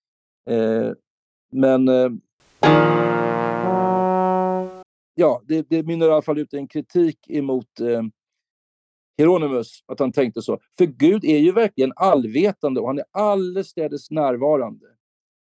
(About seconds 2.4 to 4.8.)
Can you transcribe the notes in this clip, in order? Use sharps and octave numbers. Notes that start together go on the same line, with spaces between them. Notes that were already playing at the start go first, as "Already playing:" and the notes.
A#2 D#3 F3 D4 G#4
F#3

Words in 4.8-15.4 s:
ja, det, det mynnar i alla fall ut en kritik emot eh, Hieronymus, att han tänkte så. För Gud är ju verkligen allvetande och han är allestädes närvarande.